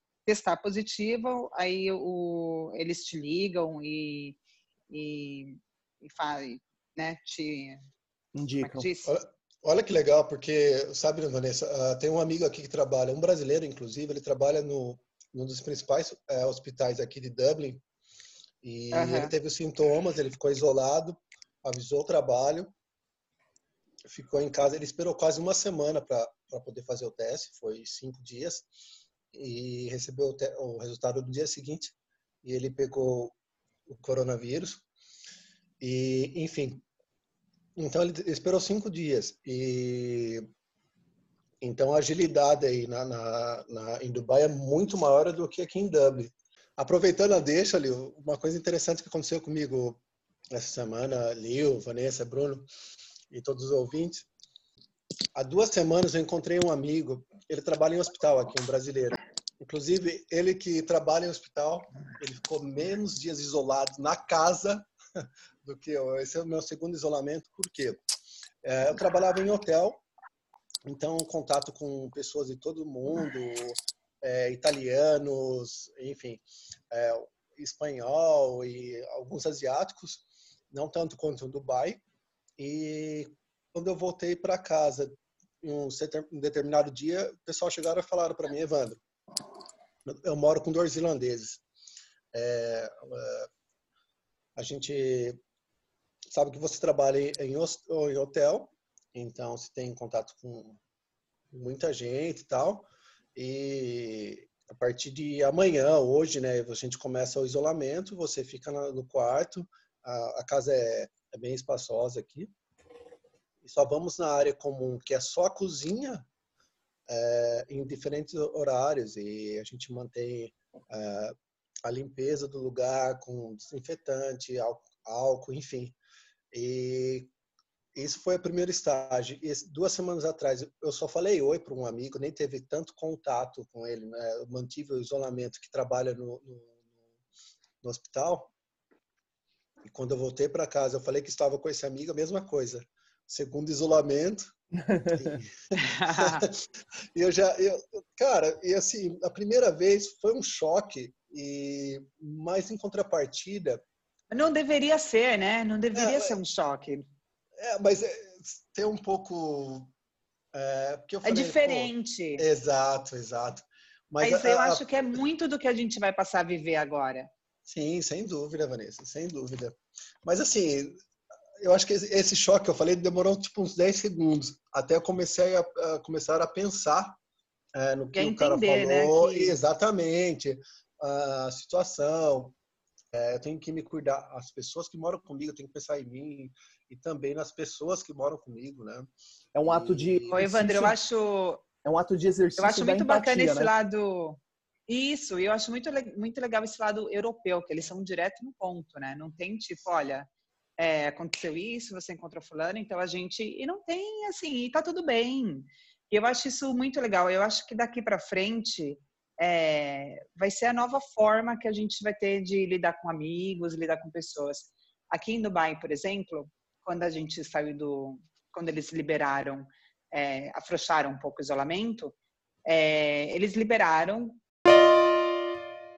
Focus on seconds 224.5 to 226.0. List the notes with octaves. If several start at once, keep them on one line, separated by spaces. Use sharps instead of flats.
F4 D5 D#5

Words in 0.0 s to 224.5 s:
testar positivo, aí o, eles te ligam e, e, e fazem, né, te... É Indicam. É olha, olha, que legal, porque, sabe, Vanessa, uh, tem um amigo aqui que trabalha, um brasileiro, inclusive, ele trabalha no, num dos principais uh, hospitais aqui de Dublin, e uhum. ele teve os sintomas, ele ficou isolado, avisou o trabalho, ficou em casa, ele esperou quase uma semana para poder fazer o teste, foi cinco dias, e recebeu o, o resultado no dia seguinte e ele pegou o coronavírus e enfim então ele esperou cinco dias e então a agilidade aí na, na, na, em Dubai é muito maior do que aqui em Dublin. Aproveitando a deixa, ali uma coisa interessante que aconteceu comigo essa semana, Lil, Vanessa, Bruno e todos os ouvintes. Há duas semanas eu encontrei um amigo, ele trabalha em hospital aqui, um brasileiro. Inclusive, ele que trabalha em hospital, ele ficou menos dias isolado na casa do que eu. Esse é o meu segundo isolamento, por quê? É, eu trabalhava em hotel, então contato com pessoas de todo mundo, é, italianos, enfim, é, espanhol e alguns asiáticos, não tanto quanto no Dubai. E quando eu voltei para casa, em um, determinado dia, o pessoal chegaram e falaram para mim, Evandro, eu moro com dois irlandeses. É, é, a gente sabe que você trabalha em, em hotel, então você tem contato com muita gente e tal. E a partir de amanhã, hoje, né, a gente começa o isolamento, você fica no quarto, a, a casa é, é, bem espaçosa aqui, e só vamos na área comum, que é só a cozinha, é, em diferentes horários, e a gente mantém é, a limpeza do lugar com desinfetante, álcool, álcool enfim. E isso foi o primeiro estágio. E duas semanas atrás, eu só falei oi para um amigo, nem teve tanto contato com ele. Né? Eu mantive o isolamento que trabalha no, no, no hospital. E quando eu voltei para casa, eu falei que estava com esse amigo, a mesma coisa. Segundo isolamento. e eu já, eu, cara, e assim, a primeira vez foi um choque, e mas em contrapartida. Não deveria ser, né? Não deveria é, ser um choque. É, mas é, tem um pouco. É, porque eu é falei, é diferente. Pô, exato, exato. Mas, mas eu a, acho que é muito do que a gente vai passar a viver agora. Sim, sem dúvida, Vanessa, sem dúvida. Mas assim, eu acho que esse choque que eu falei demorou tipo uns 10 segundos até eu comecei a, a começar a pensar é, no que Quer o cara entender, né, falou. Né, que... Exatamente. A situação, é, eu tenho que me cuidar. As pessoas que moram comigo, eu tenho que pensar em mim e também nas pessoas que moram comigo, né? É um ato de. Oi, Evandro, eu acho. É um ato de exercício. Eu acho muito empatia, bacana esse né? lado. Isso, e eu acho muito, muito legal esse lado europeu, que eles são direto no ponto, né? Não tem tipo, olha, é, aconteceu isso, você encontrou fulano, então a gente. E não tem assim, e tá tudo bem. E eu acho isso muito legal. Eu acho que daqui para frente é, vai ser a nova forma que a gente vai ter de lidar com amigos, lidar com pessoas. Aqui em Dubai, por exemplo, quando a gente saiu do, quando eles liberaram, é, afrouxaram um pouco o isolamento, é, eles liberaram